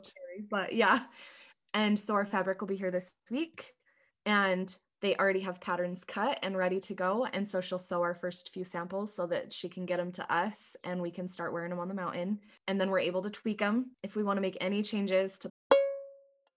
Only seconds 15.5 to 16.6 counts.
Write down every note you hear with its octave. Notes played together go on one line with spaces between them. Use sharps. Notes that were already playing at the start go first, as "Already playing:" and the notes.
C#5